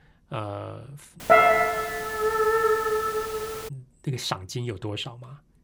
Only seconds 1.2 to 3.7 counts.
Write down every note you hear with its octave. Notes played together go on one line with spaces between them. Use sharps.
A4 E5 F5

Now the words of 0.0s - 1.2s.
呃